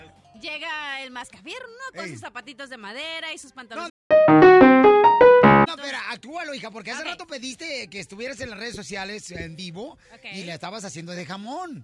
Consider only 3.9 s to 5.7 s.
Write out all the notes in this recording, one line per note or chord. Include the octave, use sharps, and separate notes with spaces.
D#5
D#3
F#4
C4
G#4
A#5
B4
C#2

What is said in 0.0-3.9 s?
lle- Llega el mascafierro, ¿no? Con Ey. sus zapatitos de madera y sus No, pantalones.